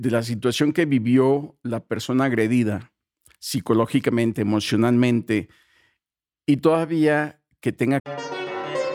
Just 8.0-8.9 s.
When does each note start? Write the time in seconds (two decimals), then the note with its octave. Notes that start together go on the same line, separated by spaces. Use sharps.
8.06 C#3
8.18 A#4
8.32 F#4
8.47 A2
8.64 D3
8.75 C5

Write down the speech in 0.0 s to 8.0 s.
la situación que vivió la persona agredida psicológicamente, emocionalmente, y todavía que tenga